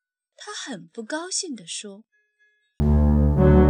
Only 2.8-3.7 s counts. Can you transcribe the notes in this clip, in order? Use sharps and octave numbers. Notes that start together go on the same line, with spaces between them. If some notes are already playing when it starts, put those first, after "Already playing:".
Already playing: D2
D2 D3 F#3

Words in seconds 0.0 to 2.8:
她很不高兴地说